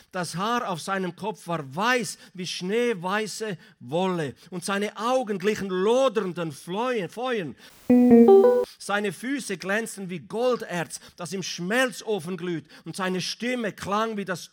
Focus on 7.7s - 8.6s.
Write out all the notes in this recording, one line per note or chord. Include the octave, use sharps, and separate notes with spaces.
B3
A#3
G4
B4